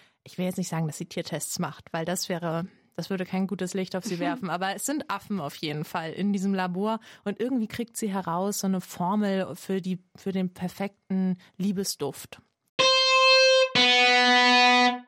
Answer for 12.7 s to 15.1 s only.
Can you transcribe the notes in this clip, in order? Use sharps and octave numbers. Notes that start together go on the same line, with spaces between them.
C5
B3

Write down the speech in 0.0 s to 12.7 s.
ich will jetzt nicht sagen, dass sie Tiertests macht, weil das wäre das würde kein gutes Licht auf sie werfen, aber es sind Affen auf jeden Fall in diesem Labor und irgendwie kriegt sie heraus so eine Formel für die für den perfekten Liebesduft.